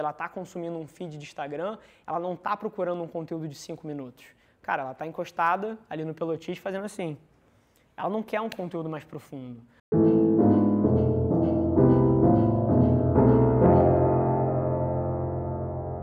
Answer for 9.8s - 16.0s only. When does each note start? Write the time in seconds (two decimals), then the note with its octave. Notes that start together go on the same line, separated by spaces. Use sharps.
9.92 G#1 G#2 E3 A3
10.38 G#2 G#3 B3 D4 F4
10.84 F1 E2 B2 A3 C4
11.30 F1 F2 E3
11.76 C2 C3 G#3 B3 E4
12.22 A1 A2 F3 B3 F4
12.68 F1 E2 B2
13.15 C2 B2 A3 C4 G#4
13.61 F1 F2 C3 F3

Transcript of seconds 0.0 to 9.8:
ela está consumindo um feed de Instagram, ela não está procurando um conteúdo de 5 minutos. Cara, ela está encostada ali no pelotis fazendo assim. Ela não quer um conteúdo mais profundo.